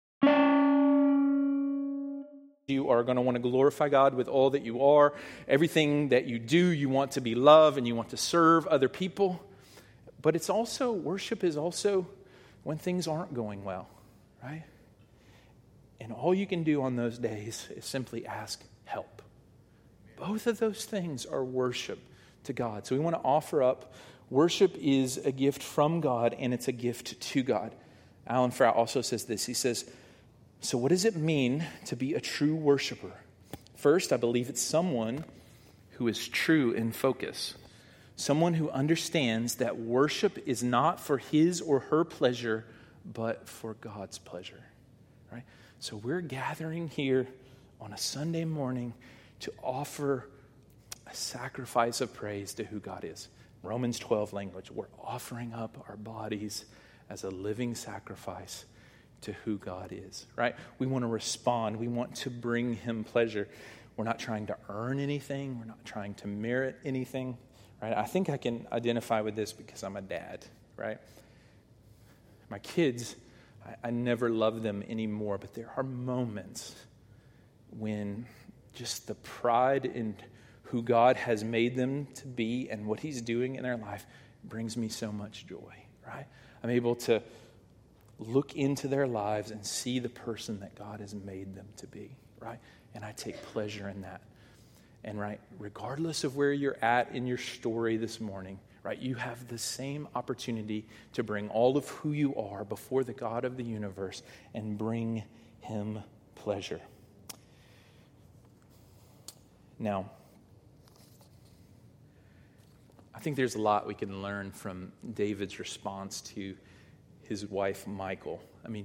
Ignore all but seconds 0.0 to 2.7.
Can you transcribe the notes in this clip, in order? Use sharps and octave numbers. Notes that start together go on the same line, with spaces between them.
C#4 D5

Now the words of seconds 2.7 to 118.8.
you are going to want to glorify God with all that you are. Everything that you do, you want to be love and you want to serve other people. But it's also, worship is also when things aren't going well, right? And all you can do on those days is simply ask help. Both of those things are worship to God. So we want to offer up worship is a gift from God and it's a gift to God. Alan Frow also says this. He says, So, what does it mean to be a true worshiper? First, I believe it's someone who is true in focus, someone who understands that worship is not for his or her pleasure, but for God's pleasure. Right? So we're gathering here on a Sunday morning to offer a sacrifice of praise to who God is. Romans 12 language. We're offering up our bodies as a living sacrifice to who God is, right? We want to respond. We want to bring Him pleasure. We're not trying to earn anything, we're not trying to merit anything, right? I think I can identify with this because I'm a dad, right? My kids, I, I never love them anymore, but there are moments when just the pride in who God has made them to be and what He's doing in their life brings me so much joy, right? I'm able to look into their lives and see the person that God has made them to be, right? And I take pleasure in that. And right, regardless of where you're at in your story this morning, right, you have the same opportunity to bring all of who you are before the God of the universe and bring him pleasure. Now, I think there's a lot we can learn from David's response to his wife, Michal. I mean,